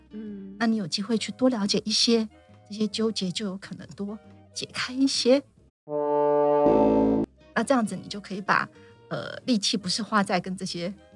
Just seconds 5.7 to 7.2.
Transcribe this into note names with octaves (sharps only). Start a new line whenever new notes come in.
D3
A1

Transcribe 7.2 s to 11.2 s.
那这样子，你就可以把呃力气不是花在跟这些